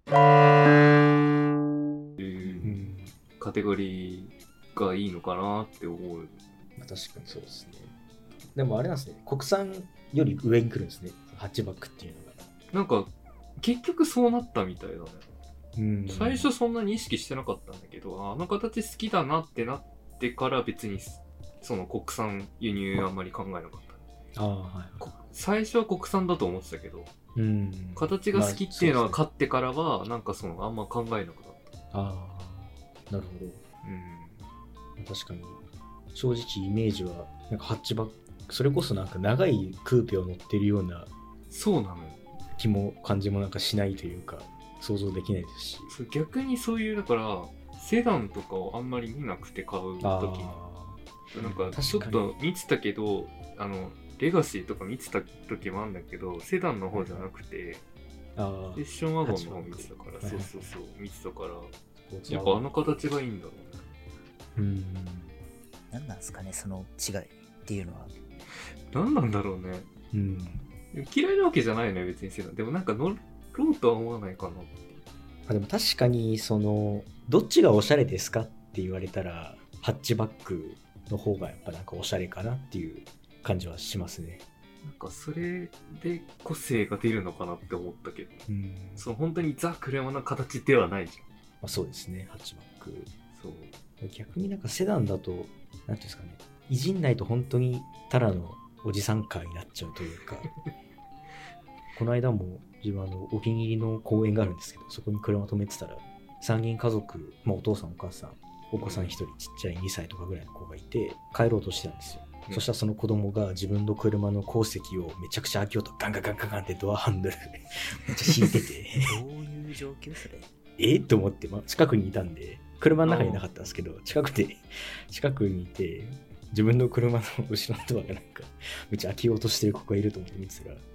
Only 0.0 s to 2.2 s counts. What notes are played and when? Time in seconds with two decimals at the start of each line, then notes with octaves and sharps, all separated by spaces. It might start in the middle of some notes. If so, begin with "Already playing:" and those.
0.12 D3 C#5 F5 B5
0.66 D4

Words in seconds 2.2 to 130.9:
いうんカテゴリーがいいのかなって思う。まあ、確かにそうですね。でもあれなんですね。国産より上に来るんですね。ハッチバックっていうのが。なんか、結局そうなったみたいだね。うん最初そんなに意識してなかったんだけど、あの形好きだなってなってから別に、その国産輸入あんまり考えなかった。ああ、はいこ最初は国産だと思ってたけど、うん。形が好きっていうのはまあ買ってからは、なんかそのあんま考えなくなった。ああ、なるほど。うん。確かに。正直イメージは、なんかハッチバック、それこそなんか長いクーペを乗ってるようなそうなのよ。気も感じもなんかしないというか、想像できないですし。逆にそういう、だから、セダンとかをあんまり見なくて買うあときあ。なんかちょっと見てたけど、あの、レガシーとか見てた時もあるんだけど、セダンの方じゃなくて、ああセッションワゴンの方見てたから、そうそうそう、見てたから、やっぱあの形がいいんだろうね。うん何なんですかね、その違いっていうのは。何なんだろうね。うん嫌いなわけじゃないのよ、別にセダン。でもなんか乗ろうとは思わないかな。あでも確かにそのどっちがおしゃれですかって言われたらハッチバックの方がやっぱなんかおしゃれかなっていう感じはしますねなんかそれで個性が出るのかなって思ったけど、うんその本当にザ・車の形ではないじまあ、そうですねハッチバックゃん。そう。逆になんかセダンだとなんていうんですかねいじんないと本当にただのおじさんカーになっちゃうというかこの間も自分あのお気に入りの公園があるんですけどそこに車止めてたら 3人家族、まあ、お父さんお母さん お子さん1人ちっちゃい2歳とかぐらいの子がいて帰ろうとしてたんですよ、うん。そしたらその子供が自分の車の後席をめちゃくちゃ開けようとガンガンガンガンガンってドアハンドルめっちゃ引いてて。どういう状況それ？え？と思って、まあ、近くにいたんで、車の中にいなかったんですけど、近くで、近くにいて、自分の車の後ろのドアがなんか、めっちゃ開けようとしてる子がいると思って見てたら、